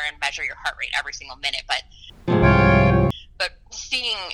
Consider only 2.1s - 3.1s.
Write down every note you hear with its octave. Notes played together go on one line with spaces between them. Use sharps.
G#2 C3 F3
C2 F4 C#5 G5